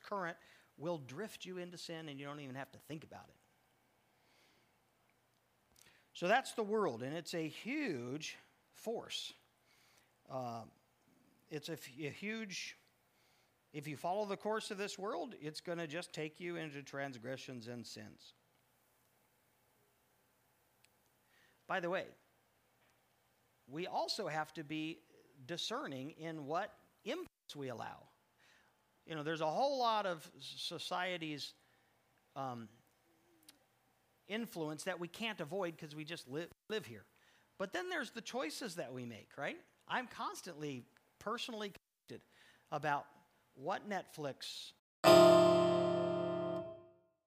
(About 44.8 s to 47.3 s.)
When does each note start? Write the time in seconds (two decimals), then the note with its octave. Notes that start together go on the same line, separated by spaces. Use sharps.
45.04 G#2 C3 F3 D#6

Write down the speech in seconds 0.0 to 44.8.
current will drift you into sin and you don't even have to think about it. So, that's the world, and it's a huge force. Uh, it's a, a huge, if you follow the course of this world, it's going to just take you into transgressions and sins. By the way, we also have to be discerning in what inputs we allow. You know, there's a whole lot of society's um, influence that we can't avoid because we just live, live here. But then there's the choices that we make, right? I'm constantly personally connected about what Netflix